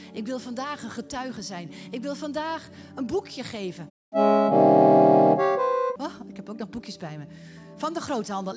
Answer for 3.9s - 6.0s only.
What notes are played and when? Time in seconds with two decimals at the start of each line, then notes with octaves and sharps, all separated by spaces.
4.15 G#3 C#4 E5
4.48 C3 D#3 G3 A#3 C#4
5.38 G4 C#5 F5
5.57 B4 C5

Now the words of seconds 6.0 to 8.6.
Oh, ik heb ook nog boekjes bij me. Van de groothandel.